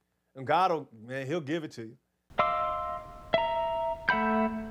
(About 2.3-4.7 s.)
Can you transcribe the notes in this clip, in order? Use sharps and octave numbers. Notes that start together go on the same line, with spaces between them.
D#5 F5 C6 D6 E6
E5 A#5
A3 E5 F#5 B5 G6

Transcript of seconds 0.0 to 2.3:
And God will, man, He'll give it to you